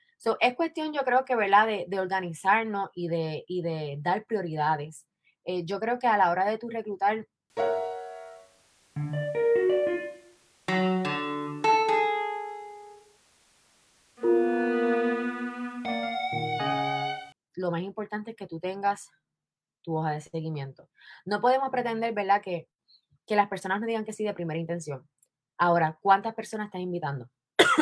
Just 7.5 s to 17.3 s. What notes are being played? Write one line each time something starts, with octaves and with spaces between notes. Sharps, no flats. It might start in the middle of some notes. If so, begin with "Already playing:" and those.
A#4 C#5 E5 F#5
D3
D5
A#4
F#4
D5
F4
F#3
D3
A4
G#4
A#3 B3 F4 A#4
A#3 D5 F#5
F5
A#2 D#3
C#3 D#5 G#5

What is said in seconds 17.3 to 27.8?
lo más importante es que tú tengas tu hoja de seguimiento. No podemos pretender, ¿verdad?, que, que las personas no digan que sí de primera intención. Ahora, ¿cuántas personas estás invitando?